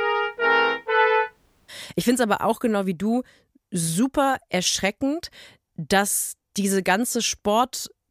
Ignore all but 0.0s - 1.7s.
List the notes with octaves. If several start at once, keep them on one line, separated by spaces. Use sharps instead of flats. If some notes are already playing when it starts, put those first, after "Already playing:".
Already playing: G#4 A#4
E3 A3 C4 G#4 A#4
A4 B4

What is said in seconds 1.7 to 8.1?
Ich finde es aber auch genau wie du super erschreckend, dass diese ganze Sport